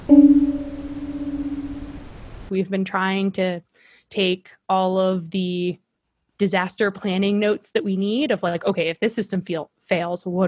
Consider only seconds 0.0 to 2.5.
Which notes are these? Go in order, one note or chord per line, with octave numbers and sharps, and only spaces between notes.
C#4 D4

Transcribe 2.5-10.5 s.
We've been trying to take all of the disaster planning notes that we need of like okay if this system feel, fails what